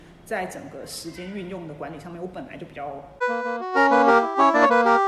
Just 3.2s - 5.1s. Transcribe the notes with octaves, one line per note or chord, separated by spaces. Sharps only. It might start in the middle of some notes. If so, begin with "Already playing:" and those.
Already playing: B4
A#3
A#3
F#4
C#4 A#4 A#5
A#3 B4
G4 A#4
E4
C#4 E4 C#5
A#3 D4 D5
C#5
A#3 B4
G4 A#4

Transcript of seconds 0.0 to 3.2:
在整个时间运用的管理上面，我本来就比较。